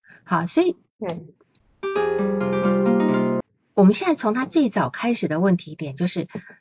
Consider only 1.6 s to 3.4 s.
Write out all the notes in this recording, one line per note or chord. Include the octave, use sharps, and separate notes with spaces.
G4
F2 G#4
G3
C3 F4
G4
G3 F4
A#3 F4
D#4
C3
F4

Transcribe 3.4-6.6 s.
我们现在从他最早开始的问题点，就是